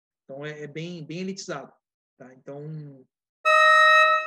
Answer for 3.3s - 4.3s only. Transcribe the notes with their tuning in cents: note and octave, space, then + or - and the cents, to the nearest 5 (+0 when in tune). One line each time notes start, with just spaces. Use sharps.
D#5 +0 E6 -30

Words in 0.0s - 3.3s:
Então é, é bem, bem elitizado. Tá? Então,